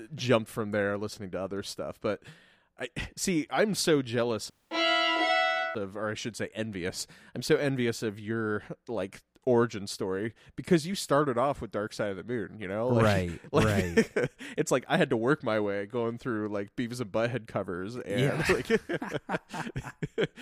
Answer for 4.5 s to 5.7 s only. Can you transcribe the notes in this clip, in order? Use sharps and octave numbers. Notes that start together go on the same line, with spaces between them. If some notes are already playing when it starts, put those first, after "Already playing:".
E4 F5
E5 F#5